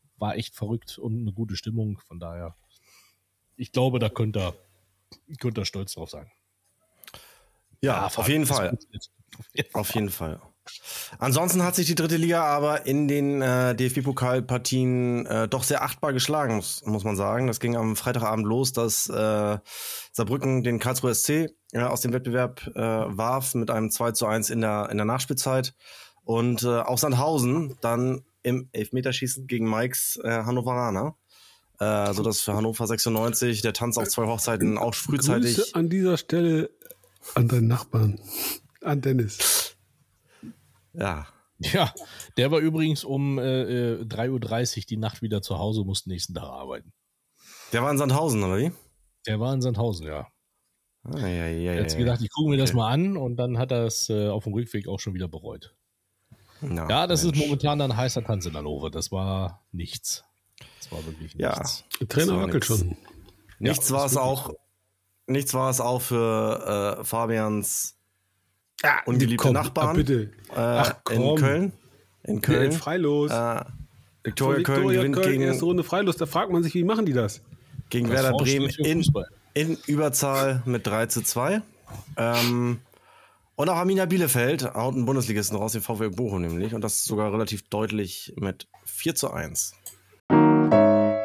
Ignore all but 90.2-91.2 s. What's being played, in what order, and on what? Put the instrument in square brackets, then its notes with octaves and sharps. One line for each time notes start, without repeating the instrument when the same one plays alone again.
[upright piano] D#3 F#3 A#3
G#2 C#5 E5